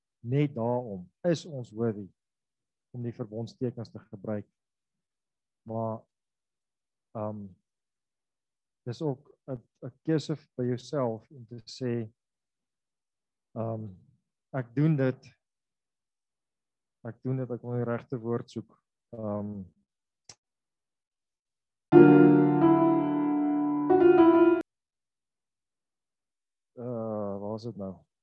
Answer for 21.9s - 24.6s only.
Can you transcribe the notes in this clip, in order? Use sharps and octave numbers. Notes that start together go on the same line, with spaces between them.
D3 F#3 A#3 F4
E4
F#4
F4
E4
F4